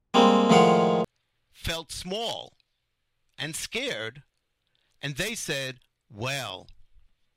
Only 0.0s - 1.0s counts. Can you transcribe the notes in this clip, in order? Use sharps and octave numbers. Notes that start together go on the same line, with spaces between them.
G3 G#3 A#3 C4
A2 D#3 F3 G#3 F5 F#5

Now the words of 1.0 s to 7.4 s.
felt small and scared, and they said, "Well,